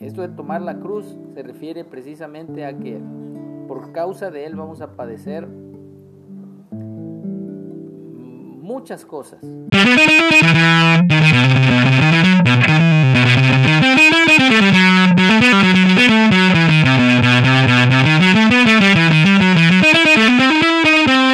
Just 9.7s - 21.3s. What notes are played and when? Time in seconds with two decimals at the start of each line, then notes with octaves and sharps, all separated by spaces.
9.74 G3
9.85 B3
9.97 D#4
10.08 D#4
10.19 E4
10.31 D#4
10.42 E3
10.54 E3
11.10 D#3
11.22 D#3
11.33 B2
11.44 C3
11.56 C3
11.71 B2
11.86 C3
12.01 D#3
12.12 E3
12.24 F#3
12.46 B2
12.68 D#3
12.80 E3
12.91 D#3
13.03 C3
13.15 B2
13.25 B2
13.37 C3
13.52 C3
13.67 D#3
13.82 C4
13.97 D#4
14.12 E4
14.28 D#4
14.39 C4
14.51 A3
14.61 G3
14.73 F#3
15.18 F#3
15.29 A3
15.41 B3
15.52 G3
15.63 F#3
15.75 F#3
15.86 F#3
15.98 B3
16.09 A3
16.31 F#3
16.54 E3
16.69 D#3
16.84 C3
16.99 B2
17.22 B2
17.44 C3
17.67 B2
17.91 C3
18.05 D#3
18.21 F#3
18.35 A3
18.51 B3
18.66 A3
18.81 G3
18.96 E3
19.11 D#3
19.25 G3
19.41 F#3
19.56 E3
19.71 F#3
19.82 D#4
19.94 E4
20.05 D#4
20.17 A3
20.28 B3
20.39 C4
20.50 D#4
20.62 E4
20.85 D#4
21.07 C4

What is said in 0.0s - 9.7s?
Esto de tomar la cruz se refiere precisamente a que por causa de él vamos a padecer muchas cosas